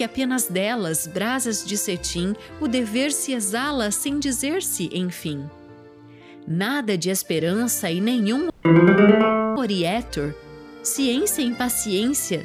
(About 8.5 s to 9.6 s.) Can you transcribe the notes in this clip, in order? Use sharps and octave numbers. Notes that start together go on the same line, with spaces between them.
E3
F3
G3
G#3
A3
A3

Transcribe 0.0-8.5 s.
apenas delas, brasas de cetim, o dever se exala sem dizer-se, enfim. Nada de esperança e nenhum